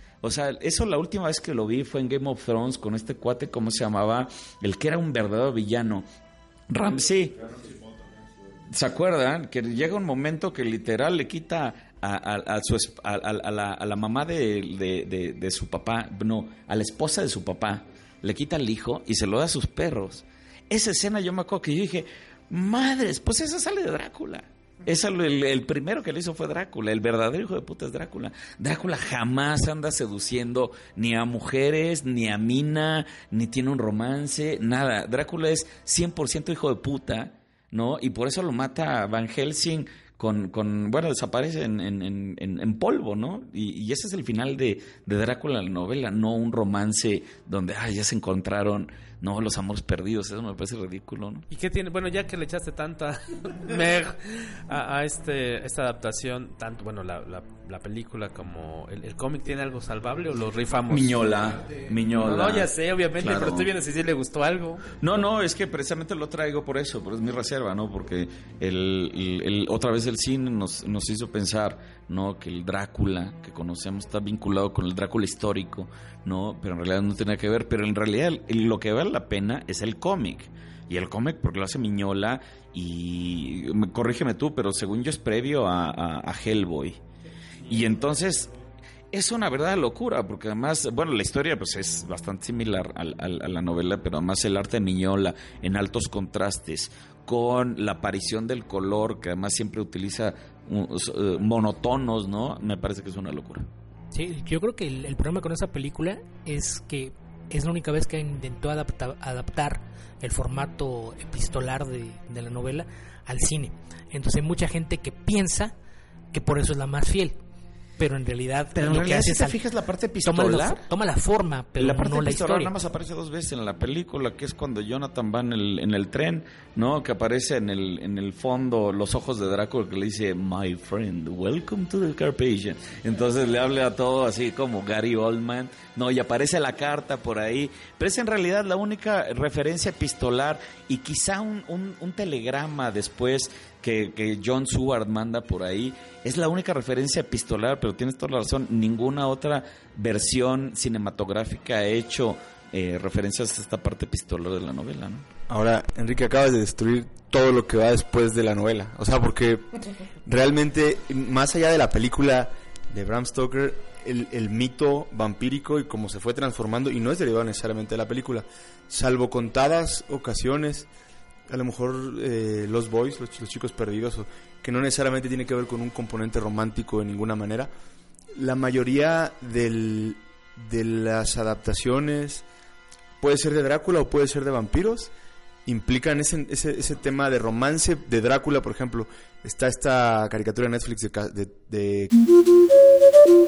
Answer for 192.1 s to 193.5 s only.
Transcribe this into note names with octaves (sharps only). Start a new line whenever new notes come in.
A#3
F4
F4
C#5
C#5
D5
F4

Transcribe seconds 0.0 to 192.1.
O sea, eso la última vez que lo vi fue en Game of Thrones con este cuate, ¿cómo se llamaba? El que era un verdadero villano. Ramsey. ¿Se acuerdan? Que llega un momento que literal le quita a, a- la, mamá de, su papá, no, a la esposa de su papá, le quita al hijo y se lo da a sus perros. Esa escena yo me acuerdo que yo dije, madres, pues esa sale de Drácula. Esa, el, el primero que le hizo fue Drácula, el verdadero hijo de puta es Drácula. Drácula jamás anda seduciendo ni a mujeres, ni a Mina, ni tiene un romance, nada. Drácula es 100% hijo de puta, ¿no? Y por eso lo mata Van Helsing con, con bueno, desaparece en, en, en- en- en polvo, ¿no? Y, y ese es el final de, de Drácula, la novela, no un romance donde, ay, ya se encontraron, no, los amores perdidos, eso me parece ridículo, ¿no? ¿Y qué tiene? Bueno, ya que le echaste tanta meg a, a este, esta adaptación, tanto, bueno, la, la, la película como el, el cómic, ¿tiene algo salvable o lo rifamos? Miñola, Miñola. No, ya sé, obviamente, Claro. pero estoy viendo si sí le gustó algo. No, no, es que precisamente lo traigo por eso, por es mi reserva, ¿no? Porque el, el- el- otra vez el cine nos, nos hizo pensar, ¿no? Que el Drácula que conocemos está vinculado con el Drácula histórico, ¿no? Pero en realidad no tiene que ver, pero en realidad lo que vale la pena es el cómic. Y el cómic porque lo hace Miñola y me- corrígeme tú, pero según yo es previo a, a- a Hellboy. Y entonces es una verdadera locura, porque además, bueno, la historia pues es bastante similar a, la novela, pero además el arte Miñola en altos contrastes, con la aparición del color, que además siempre utiliza uh, monotonos, ¿no? Me parece que es una locura. Sí, yo creo que el, problema con esa película es que es la única vez que intentó adaptar, adaptar el formato epistolar de, de la novela al cine. Entonces hay mucha gente que piensa que por eso es la más fiel pero en realidad pero en realidad, si te fijas la parte epistolar toma la, forma pero la parte no la historia. nada más aparece dos veces en la película que es cuando Jonathan va en el, en el tren no que aparece en el en el fondo los ojos de Drácula que le dice my friend welcome to the Carpathian entonces le habla a todo así como Gary Oldman no y aparece la carta por ahí. Pero es en realidad la única referencia epistolar y quizá un, un, un telegrama después que, John Seward manda por ahí. Es la única referencia epistolar, pero tienes toda la razón. Ninguna otra versión cinematográfica ha hecho eh, referencias a esta parte epistolar de la novela. ¿no? Ahora, Enrique, acabas de destruir todo lo que va después de la novela. O sea, porque realmente, más allá de la película de Bram Stoker, el, el, mito vampírico y cómo se fue transformando, y no es derivado necesariamente de la película, salvo contadas ocasiones a lo mejor eh, los boys, los, chicos perdidos, que no necesariamente tiene que ver con un componente romántico de ninguna manera. La mayoría del, de las adaptaciones, puede ser de Drácula o puede ser de vampiros, implican ese, ese, ese tema de romance de Drácula, por ejemplo. Está esta caricatura de Netflix de, de,